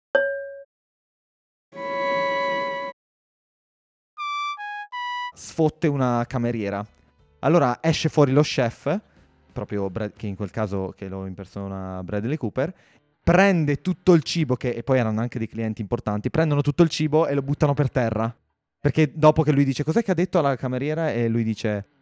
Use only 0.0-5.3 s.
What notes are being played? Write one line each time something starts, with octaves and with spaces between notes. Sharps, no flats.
C#5
C#5 B5
D6
G#5
B5